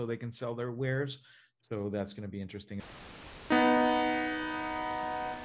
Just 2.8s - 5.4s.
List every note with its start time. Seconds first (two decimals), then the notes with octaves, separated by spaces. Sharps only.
3.50 B3 D#4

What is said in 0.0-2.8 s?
they can sell their wares. So that's going to be interesting